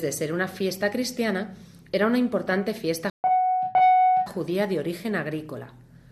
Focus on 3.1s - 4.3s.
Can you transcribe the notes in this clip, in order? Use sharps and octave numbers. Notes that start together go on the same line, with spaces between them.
F#5
F#5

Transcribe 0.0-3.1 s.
de ser una fiesta cristiana, era una importante fiesta